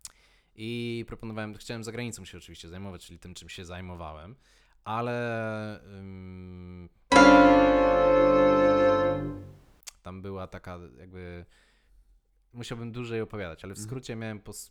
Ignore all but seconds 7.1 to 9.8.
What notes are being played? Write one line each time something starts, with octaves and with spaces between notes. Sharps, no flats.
G1 C#4 D4 F4 A4 C5 F5 B5